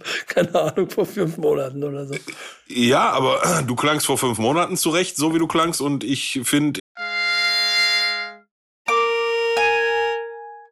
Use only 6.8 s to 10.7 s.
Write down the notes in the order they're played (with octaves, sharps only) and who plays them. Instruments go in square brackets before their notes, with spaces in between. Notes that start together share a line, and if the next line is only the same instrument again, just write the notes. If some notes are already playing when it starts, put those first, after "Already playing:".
[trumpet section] G#3 F5
[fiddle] A#4 [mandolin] D6
[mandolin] G#5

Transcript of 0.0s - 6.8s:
keine Ahnung, vor fünf Monaten oder so. Ja, aber du klangst vor fünf Monaten zurecht, so wie du klangst, und ich finde,